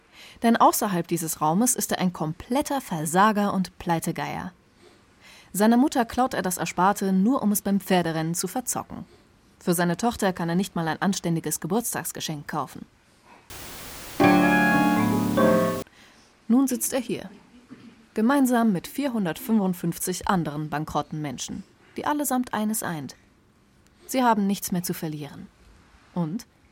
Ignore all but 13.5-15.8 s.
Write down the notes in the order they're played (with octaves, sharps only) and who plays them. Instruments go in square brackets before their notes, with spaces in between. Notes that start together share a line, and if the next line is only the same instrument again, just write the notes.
[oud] D2 F#3 [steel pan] D4 F4 G4 [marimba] G5
[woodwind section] F5 G#5
[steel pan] D3 C#4 D#4 [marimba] C#6
[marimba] A2 A3 B3
[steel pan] G#4
[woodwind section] F3 A3 [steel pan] D#4 C5 C#5 [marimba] G4